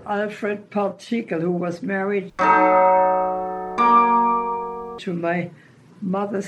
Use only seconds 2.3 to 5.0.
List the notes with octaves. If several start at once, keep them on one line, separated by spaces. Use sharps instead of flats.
F#3 D#4 A4
A#3 D6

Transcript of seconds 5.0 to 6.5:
to my mother's